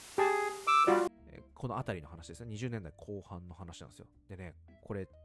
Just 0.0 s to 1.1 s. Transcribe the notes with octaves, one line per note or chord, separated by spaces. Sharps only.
G4 G#4 A5
D6 E6
G3 F4 F#4 D5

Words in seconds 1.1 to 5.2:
この辺りの話ですね。20年代後半の話なんですよ。でね、これ、